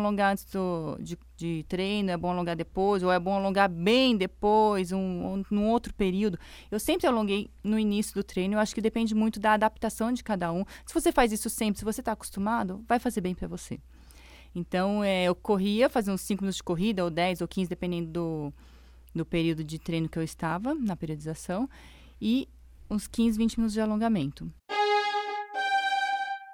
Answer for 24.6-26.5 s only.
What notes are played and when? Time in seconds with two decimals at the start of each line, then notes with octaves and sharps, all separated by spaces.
24.72 G#4
25.56 G5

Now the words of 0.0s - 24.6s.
alongar antes do, de, de treino, é bom alongar depois, ou é bom alongar bem depois, um, um, num outro período. Eu sempre alonguei no início do treino, eu acho que depende muito da adaptação de cada um. Se você faz isso sempre, se você está acostumado, vai fazer bem para você. Então, é, eu corria, fazia uns 5 minutos de corrida, ou 10 ou 15, dependendo do, do período de treino que eu estava, na periodização, e uns 15, 20 minutos de alongamento.